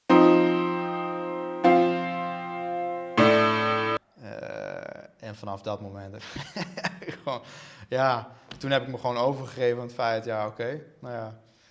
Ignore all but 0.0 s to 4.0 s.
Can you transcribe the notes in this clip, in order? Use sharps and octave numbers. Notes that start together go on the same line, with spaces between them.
F3 C4 D#4
F3 C4 F4
A2 A3 D4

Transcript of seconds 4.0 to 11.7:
Eh, en vanaf dat moment... gewoon, ja, toen heb ik me gewoon overgegeven aan het feit... Ja, oké, nou ja.